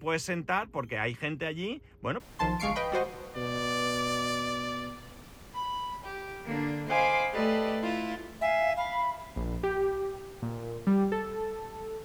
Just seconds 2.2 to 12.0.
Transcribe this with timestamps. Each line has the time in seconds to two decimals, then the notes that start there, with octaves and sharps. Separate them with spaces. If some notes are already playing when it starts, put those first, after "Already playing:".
2.39 B1 D#3 F3 A5 C6
2.60 G1 G#3 F5 C#6 C7 D7
2.76 B4 D#5 G5 B5
2.92 G3 F#4 C5 D#5
3.36 B2 D5
5.54 B5
6.05 G4
6.44 D3 A#3 D4
6.88 C5 D#5 F5 G#5 B5 D6
7.33 A3 G4 A4 B4 D5 D#5
7.82 E4 F4
8.41 E5 F5 G#5
8.77 F5 B5
9.36 A#1
9.63 G4
10.42 A#2
10.87 G3
11.12 A4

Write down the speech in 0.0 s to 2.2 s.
puedes sentar porque hay gente allí, bueno,